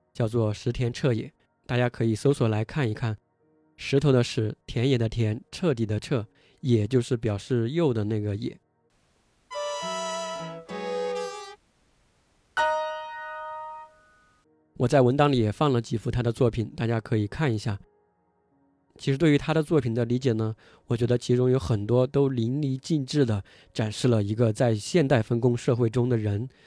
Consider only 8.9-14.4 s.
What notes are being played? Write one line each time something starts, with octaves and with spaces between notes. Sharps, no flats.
A4 A#4 D5 B5
F#3 E5
E3 C#4
F#3 G#3 D#4 G#4 B4 C#5
G4
D#5 A#5 F#6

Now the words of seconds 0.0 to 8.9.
叫做石田彻也。大家可以搜索来看一看，石头的石，田野的田，彻底的彻，也就是表示右的那个野。